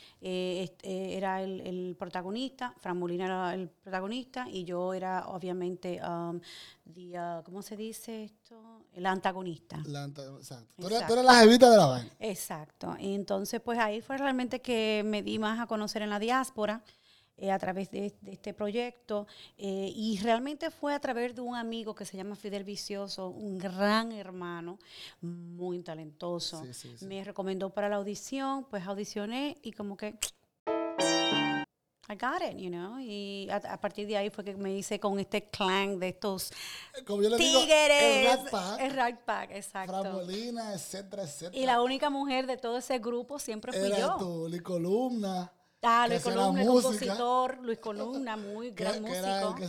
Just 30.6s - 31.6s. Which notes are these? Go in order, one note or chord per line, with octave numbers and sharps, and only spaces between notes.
E4 A4 D#5
E3 E4 C#5 G5 A#5
D2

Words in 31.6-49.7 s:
I got it, you know, y a, a partir de ahí fue que me hice con este clan de estos Como yo le digo, el tigres. Rat Pack, el Rat Pack, exacto. Fran Molina, etcétera, etcétera. Y la única mujer de todo ese grupo siempre fui era yo. tu Lee Columna. Ah, Luis Columna, el compositor, Luis Columna, muy que, gran que era el músico.